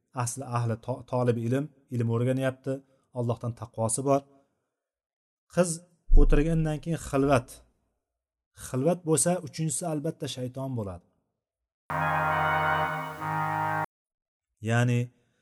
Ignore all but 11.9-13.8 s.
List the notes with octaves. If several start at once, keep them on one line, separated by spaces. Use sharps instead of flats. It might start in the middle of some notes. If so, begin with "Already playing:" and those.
Already playing: F2 D#3
G#5
F#5
G#2 D#3